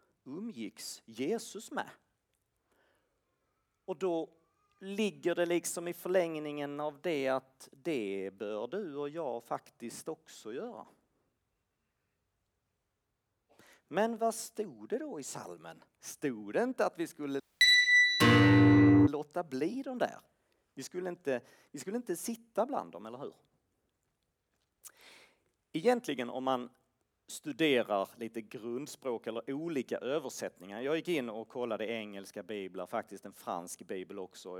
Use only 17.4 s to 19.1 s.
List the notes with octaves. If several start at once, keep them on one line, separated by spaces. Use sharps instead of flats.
B6
G2 A#2